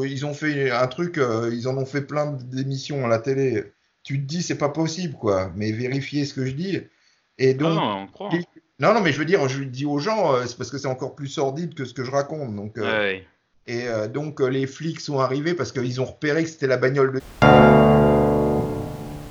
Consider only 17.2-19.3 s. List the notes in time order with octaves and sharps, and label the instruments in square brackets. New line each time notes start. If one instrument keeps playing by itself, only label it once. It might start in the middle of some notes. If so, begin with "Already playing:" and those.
[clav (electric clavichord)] D2 B2 F5